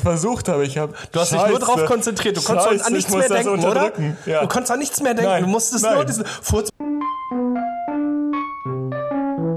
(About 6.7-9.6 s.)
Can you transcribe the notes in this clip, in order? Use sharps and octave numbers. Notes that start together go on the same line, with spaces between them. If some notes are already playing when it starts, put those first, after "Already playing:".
D4
C6
B3
F5
D4
C#6
C3
D5
C#4
E3